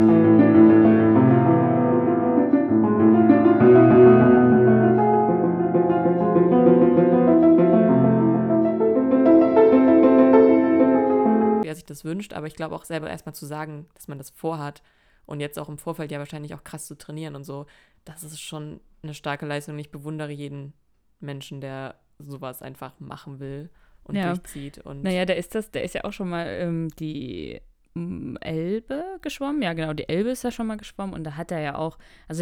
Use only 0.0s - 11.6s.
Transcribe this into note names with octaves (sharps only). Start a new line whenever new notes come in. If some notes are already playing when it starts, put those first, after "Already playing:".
Already playing: A2
E3
A2
D4
A2
A2
A3
A2
C3
F4
E3
B3
B3
F4
F4
B3
D4
D4
A2
G#3
A2
F4
D4
F4
B2
E4
B2
A3
B2
B2
B2
A3
F4
G#4
G#4
F3
F3
F4
F3
F4
F3
G#3
F3
B3
F3
F3
F3
B3
E4
E4
F3
A3
C3
A3
E4
A3
E4
E5
A4
C4
C4
E4
E5
A4
C4
E4
C4
C4
A4
E4
E4
C4
G#4
G#4
A3
G#4